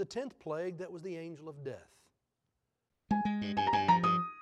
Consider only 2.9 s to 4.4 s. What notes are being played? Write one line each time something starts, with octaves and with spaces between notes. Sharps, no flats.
G#3 G#5
G#3
G2
G2 G#5
A#5
G2 G#5
F3 A#5
G2 D#6